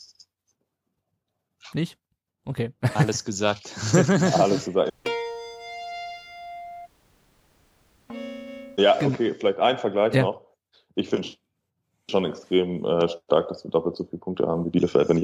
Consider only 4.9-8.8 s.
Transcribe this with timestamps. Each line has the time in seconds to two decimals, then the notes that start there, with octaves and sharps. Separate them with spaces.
5.06 A#4 F5
8.10 A#3 C4 C#5